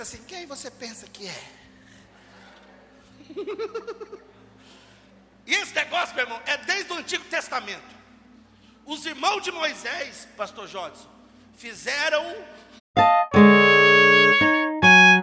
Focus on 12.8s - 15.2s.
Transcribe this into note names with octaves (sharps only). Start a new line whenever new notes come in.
D#5 F5 A5
D3 G#3 G#4 C#5
D#4
F#3 G#5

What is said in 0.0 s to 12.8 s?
assim: Quem você pensa que é? e esse negócio, meu irmão, é desde o Antigo Testamento. Os irmãos de Moisés, pastor Jodson, fizeram